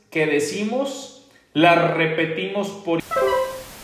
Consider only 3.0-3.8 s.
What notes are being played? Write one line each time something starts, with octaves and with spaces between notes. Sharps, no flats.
E5
C5
G4
B5
C5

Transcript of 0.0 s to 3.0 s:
que decimos las repetimos por